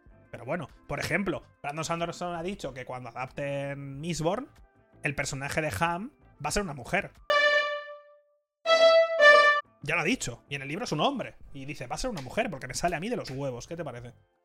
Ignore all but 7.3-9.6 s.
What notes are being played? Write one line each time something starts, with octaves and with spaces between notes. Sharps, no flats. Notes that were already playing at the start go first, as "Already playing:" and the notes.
Already playing: D5
E5
D5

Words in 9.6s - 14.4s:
Ya lo ha dicho. Y en el libro es un hombre. Y dice, va a ser una mujer porque me sale a mí de los huevos. ¿Qué te parece?